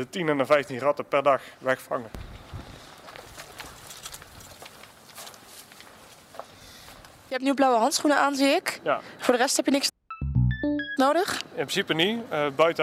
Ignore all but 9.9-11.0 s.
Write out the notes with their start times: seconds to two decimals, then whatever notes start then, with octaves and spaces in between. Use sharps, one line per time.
10.10 E6
10.22 C#2
10.35 B1
10.51 A6
10.63 D4
10.79 G#6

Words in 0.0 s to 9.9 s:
de 10 en de 15 ratten per dag wegvangen. Je hebt nu blauwe handschoenen aan, zie ik. Ja. Voor de rest heb je niks